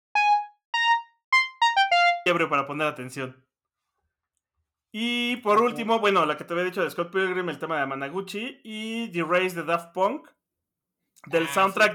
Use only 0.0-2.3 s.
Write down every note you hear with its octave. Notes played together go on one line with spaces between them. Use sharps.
G#5
A#5
C6
A#5
G5
F5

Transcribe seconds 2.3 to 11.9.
ebrio para poner atención. Y por último, bueno, la que te había dicho de Scott Pilgrim, el tema de Managuchi, y The Race de Daft Punk, del ah, soundtrack